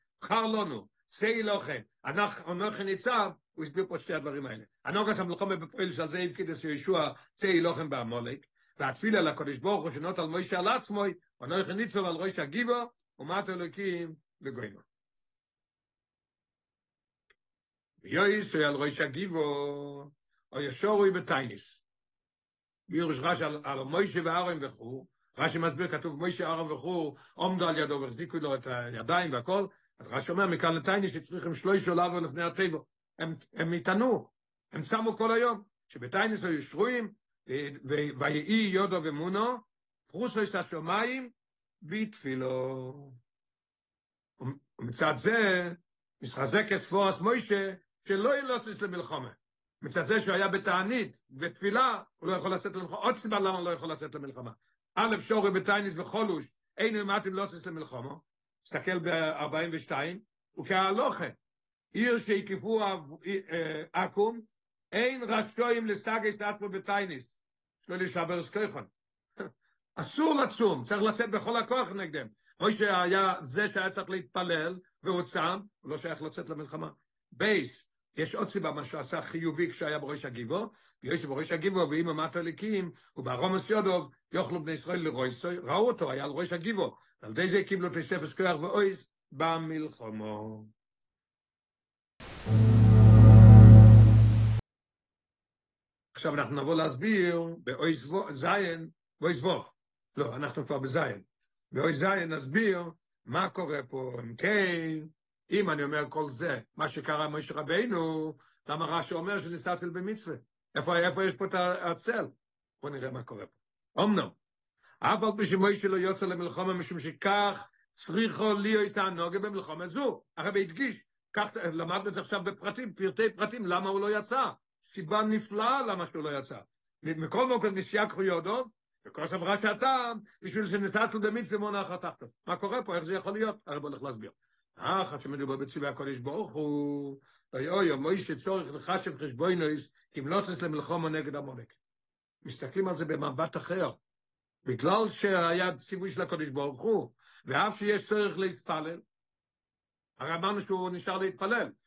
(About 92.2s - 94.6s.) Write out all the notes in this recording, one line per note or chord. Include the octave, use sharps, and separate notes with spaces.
B1 A2